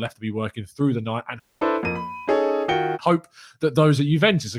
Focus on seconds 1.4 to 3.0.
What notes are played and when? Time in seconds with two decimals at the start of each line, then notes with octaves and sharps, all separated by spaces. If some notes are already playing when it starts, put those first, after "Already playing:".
1.61 D4 E4 A4 B4 C5 D5
1.83 F2 A#3 D#7
1.95 B5
2.28 C#4 D#4 G#4 A4 C#5
2.68 D#3 F4 F#4 G5 C#7 G7